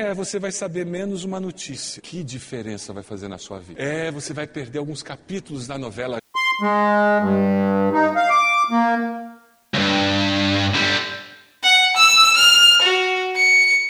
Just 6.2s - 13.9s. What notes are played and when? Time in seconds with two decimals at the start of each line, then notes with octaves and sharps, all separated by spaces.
6.35 C6
6.61 G#3
7.20 G2
7.93 D#4
8.16 F5
8.30 D6
8.71 A#3
9.74 C#2 G2
10.75 D3 G3
11.63 F#5
11.97 E6
12.37 F6
12.82 F#4
13.36 C#7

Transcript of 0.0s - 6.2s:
É, você vai saber menos uma notícia. Que diferença vai fazer na sua vida? É, você vai perder alguns capítulos da novela.